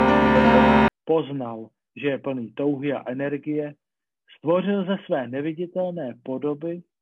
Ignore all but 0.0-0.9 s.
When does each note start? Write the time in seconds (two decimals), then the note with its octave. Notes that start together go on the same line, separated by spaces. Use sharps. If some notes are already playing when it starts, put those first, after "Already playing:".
Already playing: D2 C3 G3 A#3 C4
0.08 D4
0.25 D4
0.35 C4
0.44 A#3
0.55 C4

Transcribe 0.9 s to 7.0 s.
poznal, že je plný touhy a energie, stvořil ze své neviditelné podoby,